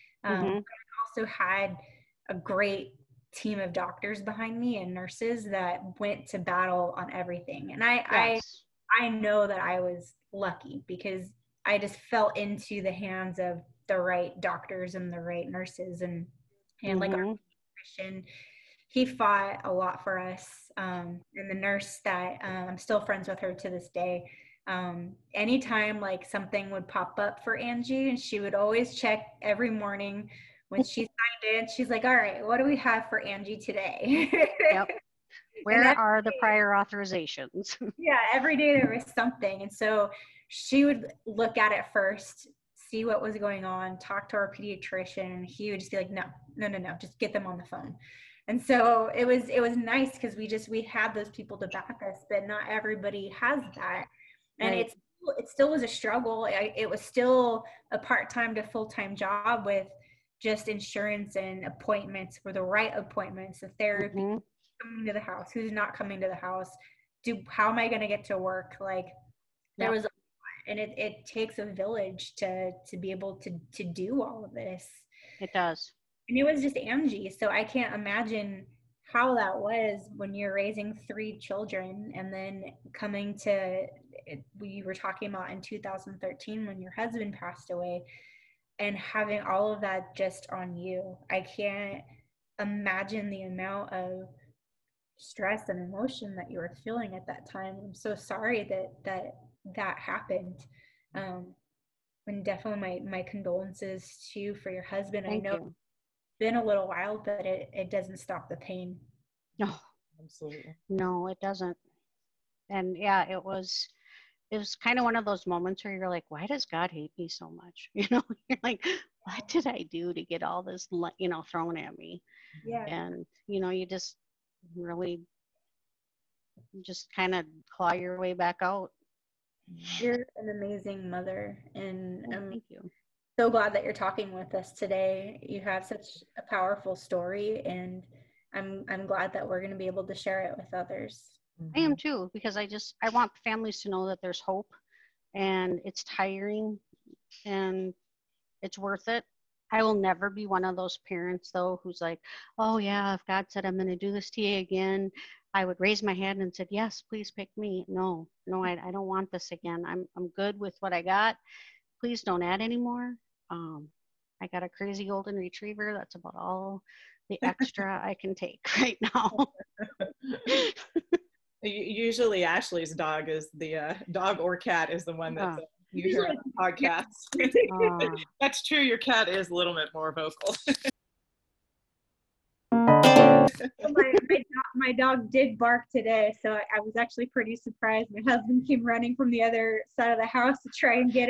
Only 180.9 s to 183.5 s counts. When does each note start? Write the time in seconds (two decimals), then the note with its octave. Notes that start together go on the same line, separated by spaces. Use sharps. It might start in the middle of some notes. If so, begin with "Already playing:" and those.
182.72 A#3
182.87 D3 D#5 B5
183.03 C4 C5 D5
183.16 A#2 D3 C#4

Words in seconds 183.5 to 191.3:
my, my, dog, my, dog did bark today, so I, I, was actually pretty surprised. My husband came running from the other side of the house to try and get